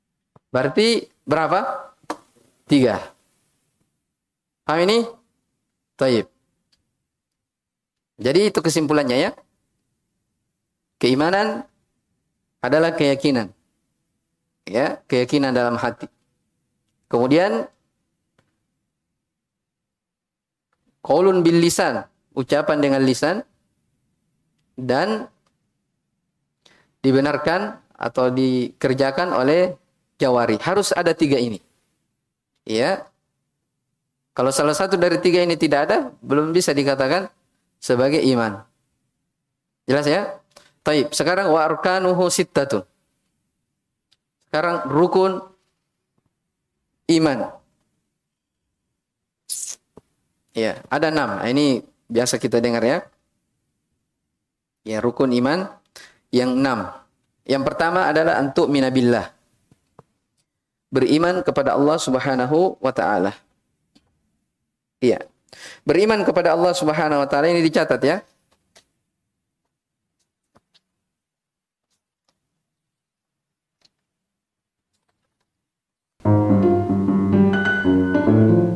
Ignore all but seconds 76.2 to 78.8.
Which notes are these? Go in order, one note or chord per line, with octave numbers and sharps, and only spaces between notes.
G#2
G2
F4
G2
G2
G3
F#6
F#6
F#2
D4
A2
F3